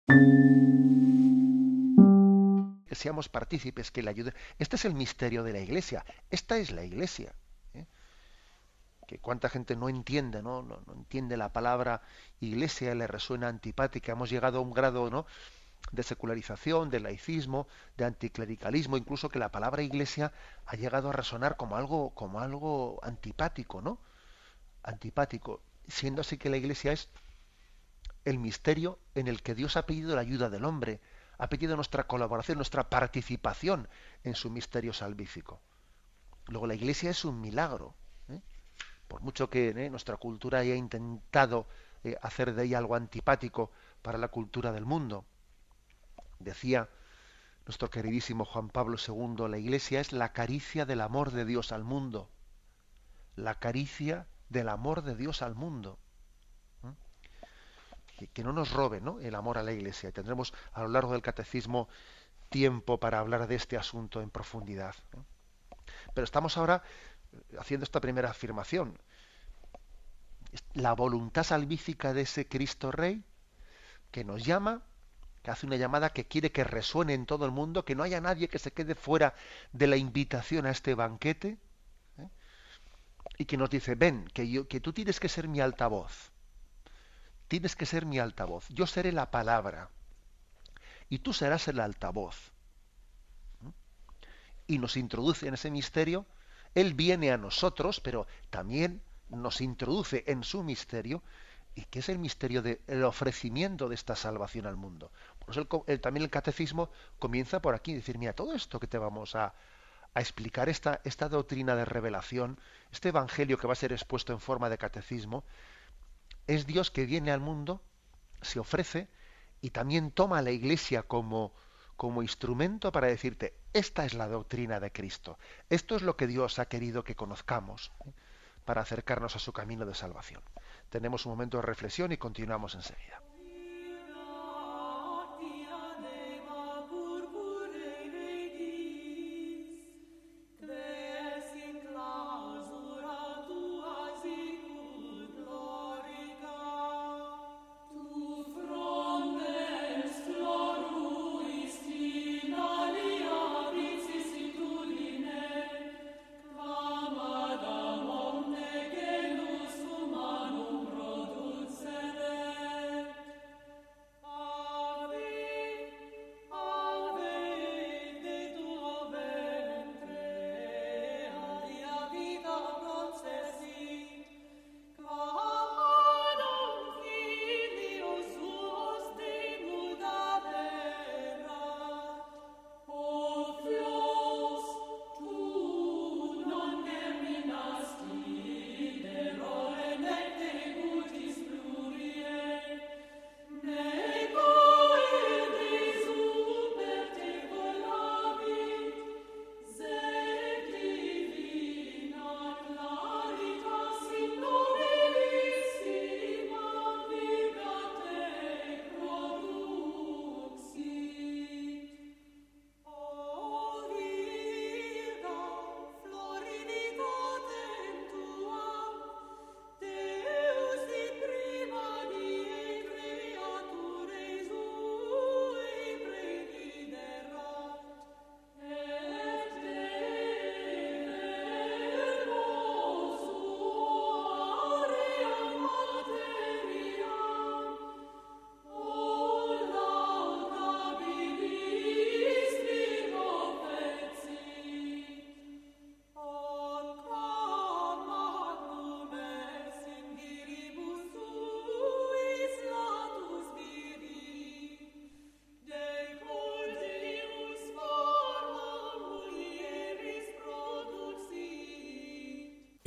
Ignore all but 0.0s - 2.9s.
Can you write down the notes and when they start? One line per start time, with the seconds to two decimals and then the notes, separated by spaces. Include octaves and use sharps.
0.09 C#3 C4 A6
1.98 G3